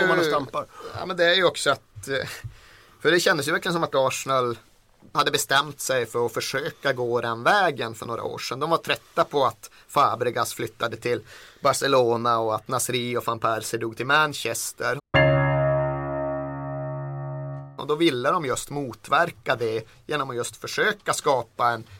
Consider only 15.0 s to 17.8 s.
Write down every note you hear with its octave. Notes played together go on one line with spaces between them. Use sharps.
C#2 C#5 G#6 A6 C7 F7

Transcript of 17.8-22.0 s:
Och då ville de just motverka det genom att just försöka skapa en